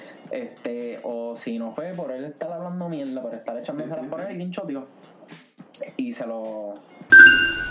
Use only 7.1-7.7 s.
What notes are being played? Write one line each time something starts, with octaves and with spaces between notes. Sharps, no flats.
G6
F#6
F7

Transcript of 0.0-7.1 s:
este o si no fue por él estar hablando mierda por estar echándose Sí, sí, por sí. alguien choteó y se lo,